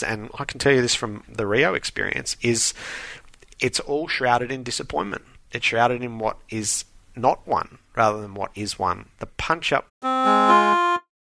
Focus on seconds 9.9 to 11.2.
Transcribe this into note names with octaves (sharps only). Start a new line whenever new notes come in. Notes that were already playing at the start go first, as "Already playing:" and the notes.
C4
G#3
F4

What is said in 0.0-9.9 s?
and I can tell you this from the Rio experience, is it's all shrouded in disappointment. It's shrouded in what is not one rather than what is one. The punch up